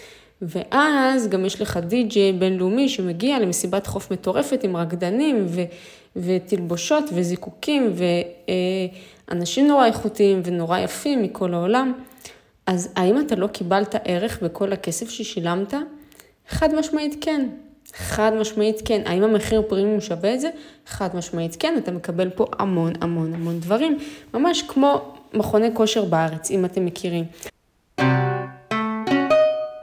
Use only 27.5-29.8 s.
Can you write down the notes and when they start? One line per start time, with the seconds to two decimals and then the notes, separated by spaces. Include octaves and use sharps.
27.98 C3 G3 F#4
28.71 A3
29.07 C#4 F#4
29.30 D#5